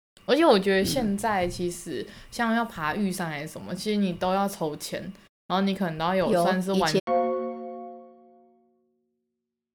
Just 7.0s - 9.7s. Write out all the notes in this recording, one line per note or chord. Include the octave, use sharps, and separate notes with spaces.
A#3 F#4 C5 F5 C#6